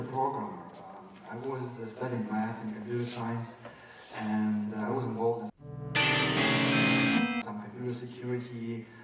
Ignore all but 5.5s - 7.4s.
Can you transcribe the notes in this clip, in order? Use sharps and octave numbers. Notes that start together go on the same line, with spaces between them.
B1 D3
C3 D#3 D5 A5 D7 F#7 G7
A3 C#4 B6 C7 E7
E6 G6 D#7
A#3 B3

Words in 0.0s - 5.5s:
a programmer. Um, I was uh, studying math and computer science, and uh, I was involved in